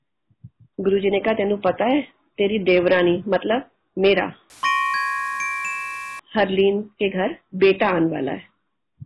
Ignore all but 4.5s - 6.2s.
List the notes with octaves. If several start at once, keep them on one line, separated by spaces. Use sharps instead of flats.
C6 C#6 A#6 D7 D#7
G#6
D7
E7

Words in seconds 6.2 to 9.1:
हरलीन के घर बेटा आने वाला है।